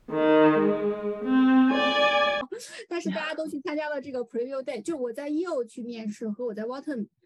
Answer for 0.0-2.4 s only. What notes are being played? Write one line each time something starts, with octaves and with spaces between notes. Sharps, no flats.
D#3
G#3
C4
D5 G#5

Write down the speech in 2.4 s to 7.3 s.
但是大家都去参加了这个 preview day。就我在 EO 去面试和我在 Wharton。